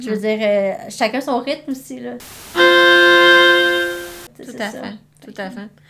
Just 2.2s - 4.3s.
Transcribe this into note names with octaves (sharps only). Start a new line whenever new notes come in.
F4 C5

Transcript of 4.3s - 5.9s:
Tout à ça. fait. Tout à fait.